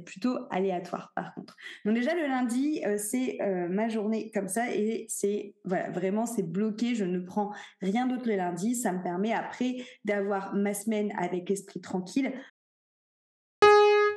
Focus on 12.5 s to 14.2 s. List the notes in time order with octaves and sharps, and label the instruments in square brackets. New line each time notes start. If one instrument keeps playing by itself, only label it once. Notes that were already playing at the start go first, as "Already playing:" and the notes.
[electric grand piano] G#4